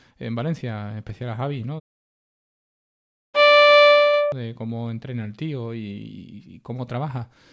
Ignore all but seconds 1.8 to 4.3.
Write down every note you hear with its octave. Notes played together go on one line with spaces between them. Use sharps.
D5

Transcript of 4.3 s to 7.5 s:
De cómo entrena el tío y, cómo trabaja,